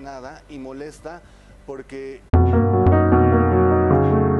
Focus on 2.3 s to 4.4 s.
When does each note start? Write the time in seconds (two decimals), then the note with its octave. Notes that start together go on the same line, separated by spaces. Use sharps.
2.33 F2 B2
2.53 A#3
2.59 G2
2.73 F#3
2.86 F#2
2.92 D#4
3.12 F2 B2
3.32 A#3
3.52 F#3
3.71 D#4
3.91 C#3
4.10 A3